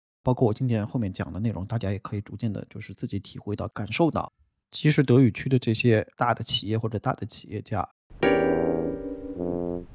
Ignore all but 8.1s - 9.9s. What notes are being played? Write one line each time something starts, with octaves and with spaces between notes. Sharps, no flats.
E2 C#4 D4 G4 A#4 B4 C#5 D5
F2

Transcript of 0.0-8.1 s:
包括我今天后面讲的内容，大家也可以逐渐的，就是自己体会到、感受到，其实德语区的这些大的企业或者大的企业家，